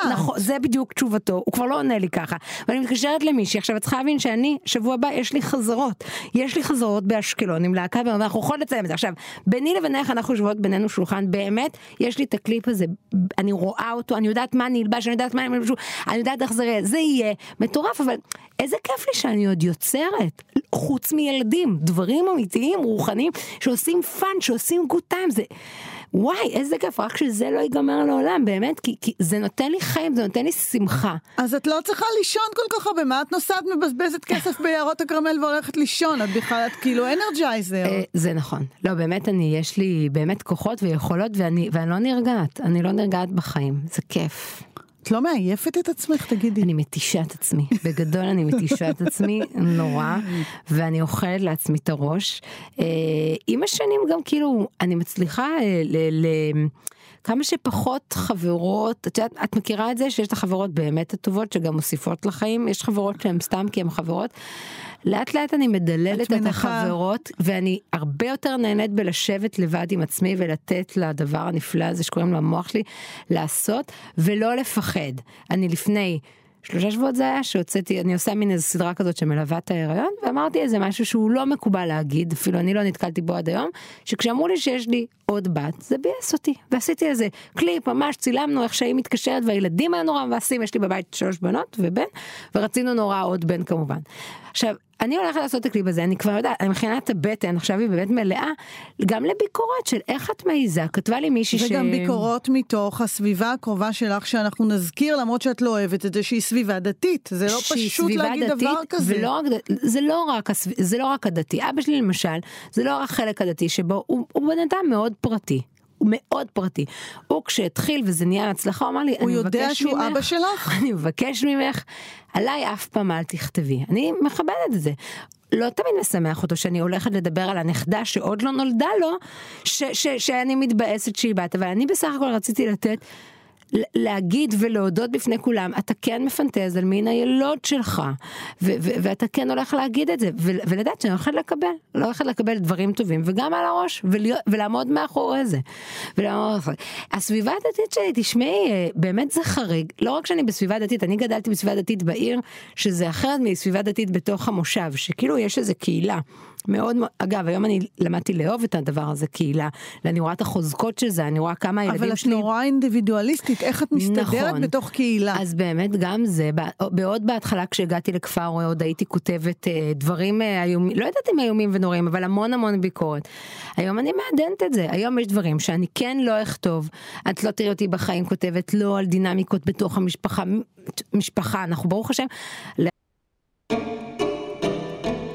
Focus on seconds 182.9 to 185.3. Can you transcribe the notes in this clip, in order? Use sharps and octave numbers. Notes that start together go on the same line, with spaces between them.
D3 A3 A#3 C#4
D4 E4 F#4 G#4
E3 G3 D4 G4 B4 D#5
E3 A3 B3